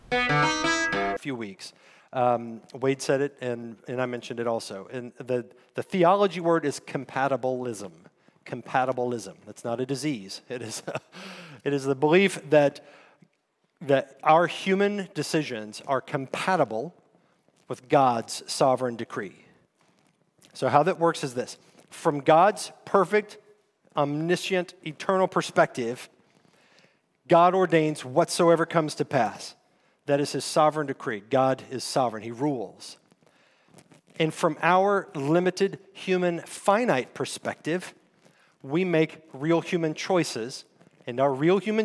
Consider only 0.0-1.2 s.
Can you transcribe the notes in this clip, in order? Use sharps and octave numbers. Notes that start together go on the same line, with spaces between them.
B3
D3
D#4
E4
G2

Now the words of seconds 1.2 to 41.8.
few weeks. Um, Wade said it, and, and I mentioned it also. And the, the theology word is compatibilism. Compatibilism. That's not a disease. It is, it is the belief that, that our human decisions are compatible with God's sovereign decree. So, how that works is this from God's perfect, omniscient, eternal perspective, God ordains whatsoever comes to pass. That is his sovereign decree. God is sovereign, he rules. And from our limited human finite perspective, we make real human choices, and our real human